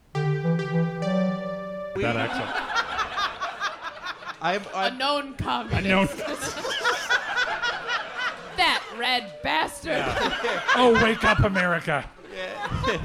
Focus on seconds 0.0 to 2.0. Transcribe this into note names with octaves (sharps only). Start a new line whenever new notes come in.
D3 G4
E3
G4
E3
F#3 D5